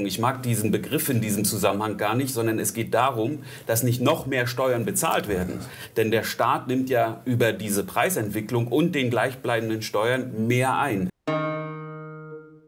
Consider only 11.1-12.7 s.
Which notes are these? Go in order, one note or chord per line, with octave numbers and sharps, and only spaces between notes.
D#3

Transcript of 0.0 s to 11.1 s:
Ich mag diesen Begriff in diesem Zusammenhang gar nicht, sondern es geht darum, dass nicht noch mehr Steuern bezahlt werden. Denn der Staat nimmt ja über diese Preisentwicklung und den gleichbleibenden Steuern mehr ein.